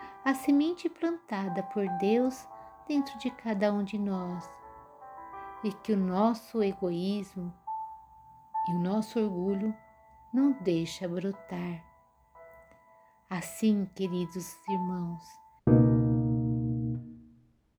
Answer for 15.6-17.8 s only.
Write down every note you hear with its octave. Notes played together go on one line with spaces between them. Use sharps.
C#2 B2 A#3 D#4